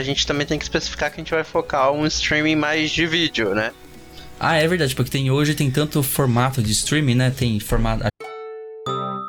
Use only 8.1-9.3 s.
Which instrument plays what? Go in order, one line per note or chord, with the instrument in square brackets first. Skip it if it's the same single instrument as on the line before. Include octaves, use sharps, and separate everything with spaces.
[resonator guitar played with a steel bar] A4 F#5
[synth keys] C3 G3 [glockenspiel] D#6 E6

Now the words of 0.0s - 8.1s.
gente também tem que especificar que a gente vai focar um streaming mais de vídeo, né? Ah, é verdade, porque tem hoje tem tanto formato de streaming, né? Tem formato. A